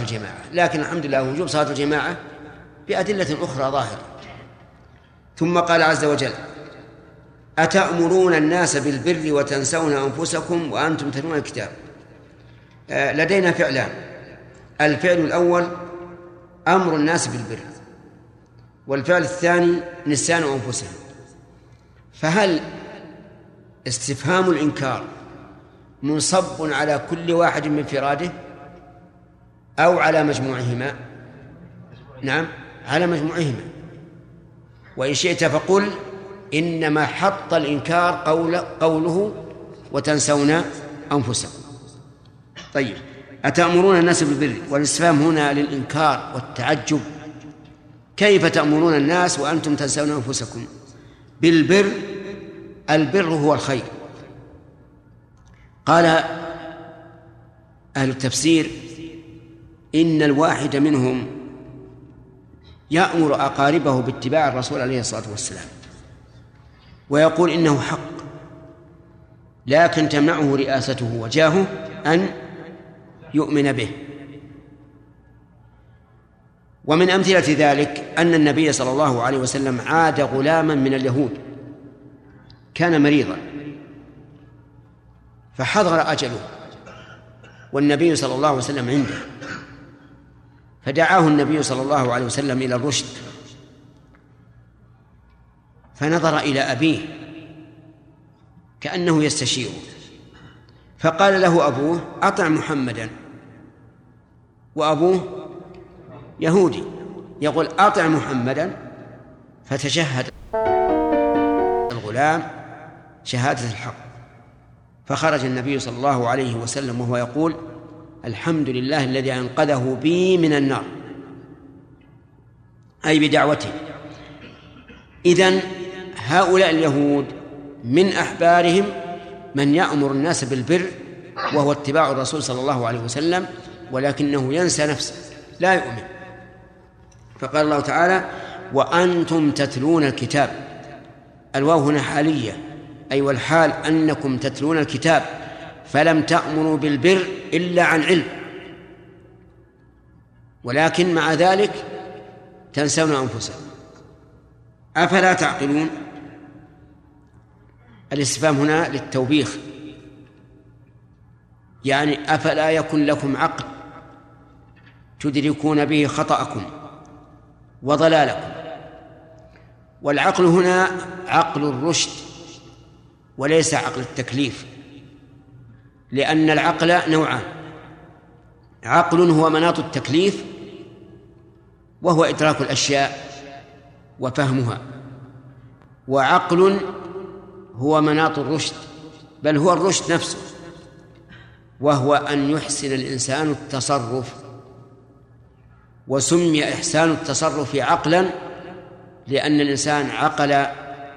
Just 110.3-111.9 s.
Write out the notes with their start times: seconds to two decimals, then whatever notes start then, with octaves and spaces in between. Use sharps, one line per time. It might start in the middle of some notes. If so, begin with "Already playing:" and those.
110.54 A3
110.65 F#4 F#5
110.89 A#3 D#4 D#5
111.12 D4 D5
111.35 D4 D5
111.58 F#4 F#5